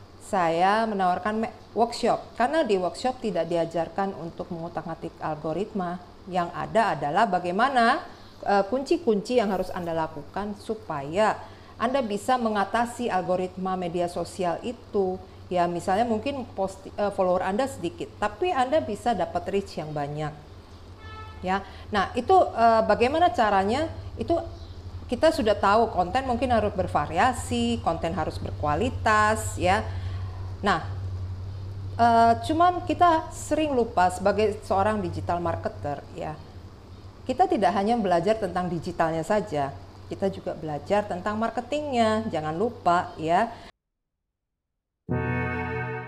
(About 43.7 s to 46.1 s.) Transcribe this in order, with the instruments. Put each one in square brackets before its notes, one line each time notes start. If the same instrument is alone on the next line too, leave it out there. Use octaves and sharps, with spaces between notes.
[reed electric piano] F2 B2 [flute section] D#4 F#4 A4